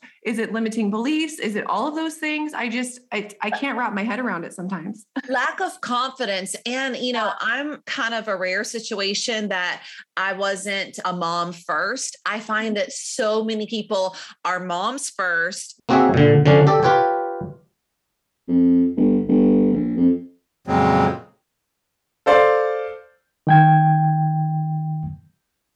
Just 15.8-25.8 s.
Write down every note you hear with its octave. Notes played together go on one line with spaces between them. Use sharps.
A#3 C4 F#4 G#4 C#5 E5
A#2 D3
D3 F3 C#4 D4
G4 A4 D5
F4 G4 B4 C#5 G5
F2
G1
G1
A#1
F2
F2 A#2 C#3 F#3 G#3 C4
A4 C5 D5 F5 C6
D#3 G5 G#6